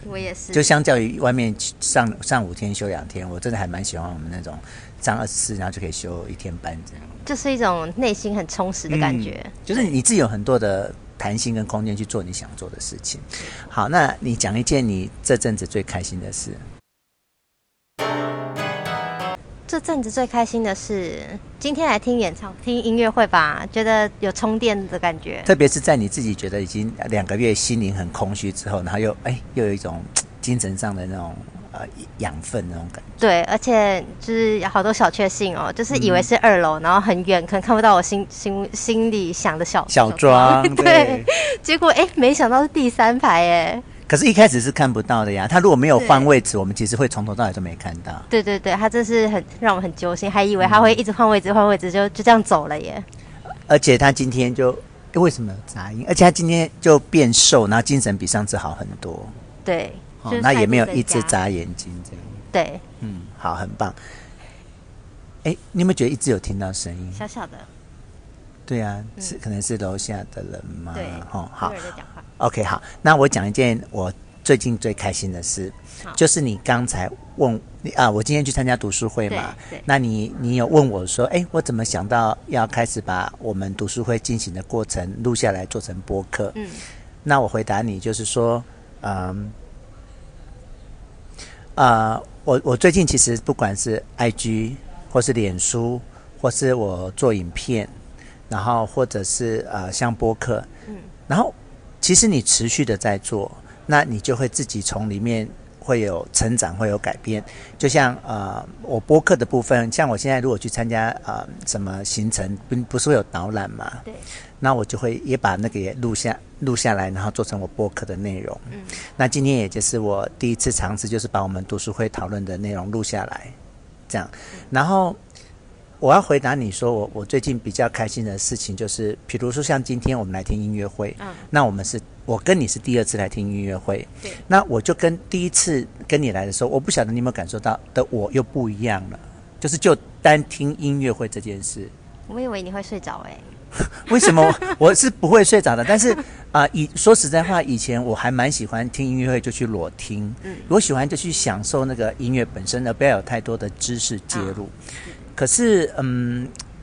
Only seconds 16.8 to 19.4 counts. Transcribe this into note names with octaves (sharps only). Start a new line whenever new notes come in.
C3 G#3 A3 C4 D4 A#4
D#3 G3 G#4 B4 F#5
E3 A#3 B3 E5 F#5
F#3 C5 E5